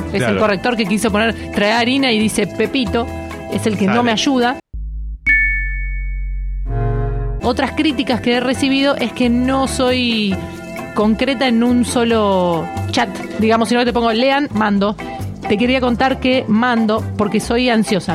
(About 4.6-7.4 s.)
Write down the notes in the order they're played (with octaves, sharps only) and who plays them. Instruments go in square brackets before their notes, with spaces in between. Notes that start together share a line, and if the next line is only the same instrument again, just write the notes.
[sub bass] G#1
[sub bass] F#1 [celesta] A6 C#7
[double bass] A#2 C#3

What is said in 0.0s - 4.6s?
Es Claro. el corrector que quiso poner trae harina y dice Pepito, es el que no me ayuda.